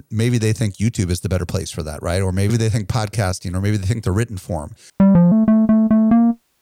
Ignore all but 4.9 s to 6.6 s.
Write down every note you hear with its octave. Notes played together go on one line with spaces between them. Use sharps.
G3
F3
A3
A3
A3
A3
A#3